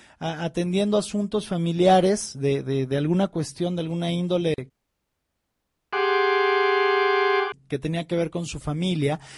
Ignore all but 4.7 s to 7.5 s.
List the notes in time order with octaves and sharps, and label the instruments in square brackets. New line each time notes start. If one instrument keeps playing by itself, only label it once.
[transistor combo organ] G4 G#4 F#5 C6 D6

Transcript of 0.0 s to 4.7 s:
atendiendo asuntos familiares de, de, alguna cuestión, de alguna índole